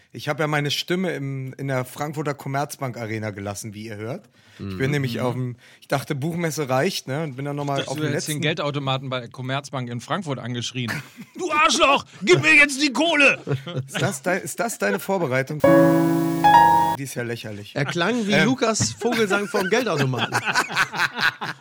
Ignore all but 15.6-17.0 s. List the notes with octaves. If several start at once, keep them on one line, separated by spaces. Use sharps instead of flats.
C#3 E3 C#5
G#5
A#5